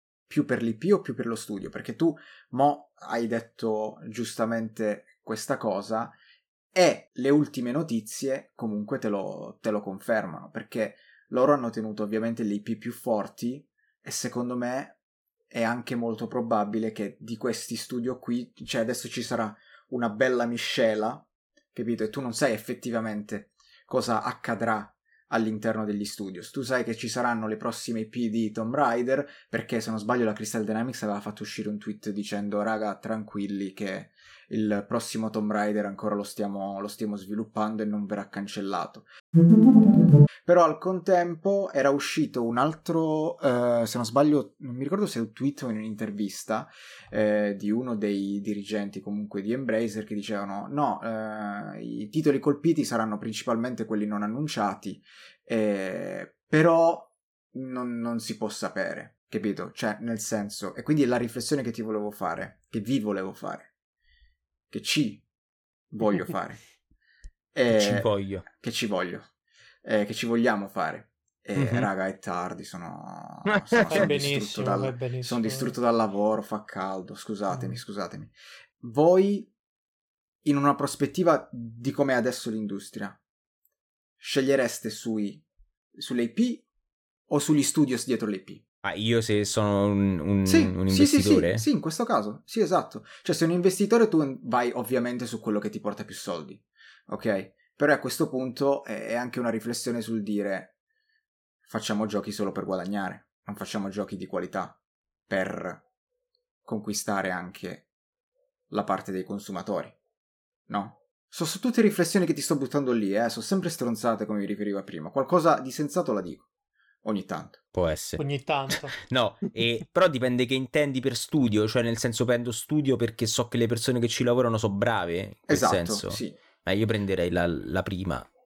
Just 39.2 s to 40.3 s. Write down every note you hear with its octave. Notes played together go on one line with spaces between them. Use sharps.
E3
A3
C4
A3
G3
E3
D3